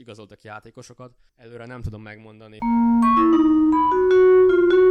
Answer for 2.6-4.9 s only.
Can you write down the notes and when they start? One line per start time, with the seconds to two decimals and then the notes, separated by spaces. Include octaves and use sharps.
2.62 A#3
3.02 C#6
3.17 E4
3.33 D#4
3.72 B5
3.92 F#4
4.11 F#4
4.49 F4
4.71 F#4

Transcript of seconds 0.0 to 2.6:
igazoltak játékosokat. Előre nem tudom megmondani,